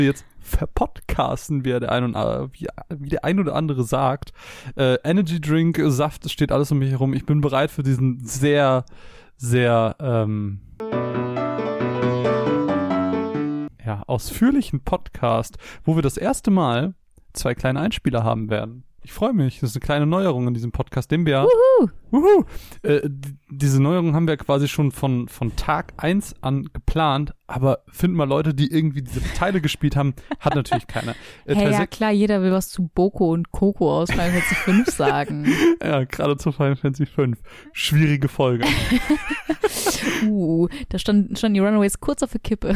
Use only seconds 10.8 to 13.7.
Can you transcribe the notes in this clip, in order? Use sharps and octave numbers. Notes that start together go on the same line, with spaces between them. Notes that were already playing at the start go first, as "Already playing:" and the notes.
Already playing: A3
B2 D5
B2
D4 E5
A3
D5
B2
B4
B2
A3 D5
D3 B4
F#2 D5
F#2 E5
A3
D3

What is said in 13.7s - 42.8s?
ja, ausführlichen Podcast, wo wir das erste Mal zwei kleine Einspieler haben werden. Ich freue mich. Das ist eine kleine Neuerung in diesem Podcast, den wir Wuhu! Wuhu. Äh, diese Neuerung haben wir quasi schon von, von Tag eins an geplant, aber finden mal Leute, die irgendwie diese Teile gespielt haben, hat natürlich keiner. Äh, Hey, ja klar, jeder will was zu Boko und Coco aus Final Fantasy 5 sagen. ja, gerade zu Final Fantasy 5. Schwierige Folge. Uh, da standen stand die Runaways kurz auf der Kippe.